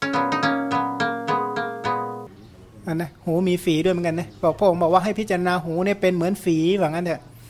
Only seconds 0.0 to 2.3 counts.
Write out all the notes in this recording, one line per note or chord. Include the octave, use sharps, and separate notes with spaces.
C#4
A#2 F#3 B3
D#4
A#3 C#4
A#2 F#3 B3
A#3
A#2 G#3 B3
A#3
A#2 G#3 B3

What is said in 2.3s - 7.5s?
อันนะหูมีฝีด้วยเหมือนกันนะบอกพระองค์บอกว่าให้พิจารณาหูเนี่ยเป็นเหมือนฝีแบบนั้นเถอะ